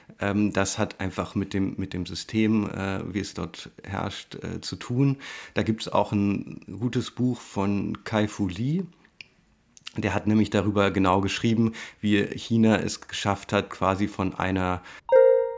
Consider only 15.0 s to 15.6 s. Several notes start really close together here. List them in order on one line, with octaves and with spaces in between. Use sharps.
A#5 C5 A#4